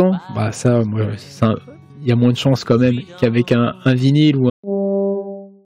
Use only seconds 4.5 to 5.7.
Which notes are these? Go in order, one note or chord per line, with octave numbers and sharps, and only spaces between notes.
G3